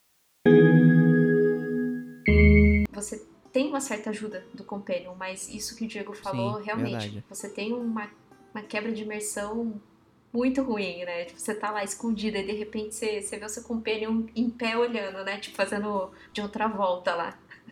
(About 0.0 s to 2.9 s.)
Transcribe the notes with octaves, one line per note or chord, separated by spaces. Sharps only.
D#3 E3 B3 G#4 G#6
D#2 G#3 C7 C#7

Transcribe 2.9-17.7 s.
Você tem uma certa ajuda do Companion, mas isso que o Diego falou, Sim, realmente, verdade. você tem uma, uma quebra de imersão muito ruim, né? Tipo, você tá lá escondida e de repente você, você vê o seu Companion em pé olhando, né? Tipo, fazendo de outra volta lá.